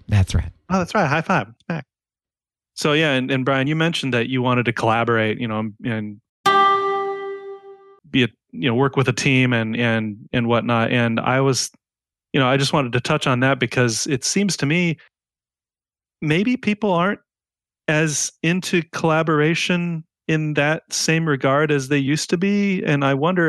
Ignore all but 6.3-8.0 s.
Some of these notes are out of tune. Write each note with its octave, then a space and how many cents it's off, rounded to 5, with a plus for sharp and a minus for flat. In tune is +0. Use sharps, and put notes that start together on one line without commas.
G4 +10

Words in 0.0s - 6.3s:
That's right. Oh, that's right. High five. Smack. So yeah, and, and Brian, you mentioned that you wanted to collaborate, you know, and